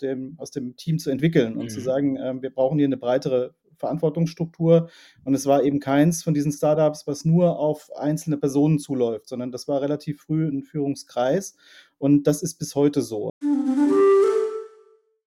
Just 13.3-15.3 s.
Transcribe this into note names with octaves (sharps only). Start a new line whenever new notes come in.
D4
C4
C4
D4
G4
A4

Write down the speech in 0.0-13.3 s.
dem, aus dem Team zu entwickeln und mhm. zu sagen, äh, wir brauchen hier eine breitere Verantwortungsstruktur. Und es war eben keins von diesen Startups, was nur auf einzelne Personen zuläuft, sondern das war relativ früh ein Führungskreis. Und das ist bis heute so.